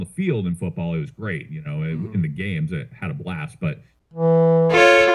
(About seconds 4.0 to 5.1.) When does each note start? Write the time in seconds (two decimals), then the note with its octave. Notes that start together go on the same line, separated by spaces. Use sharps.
4.14 E3
4.71 F4 A4 C#5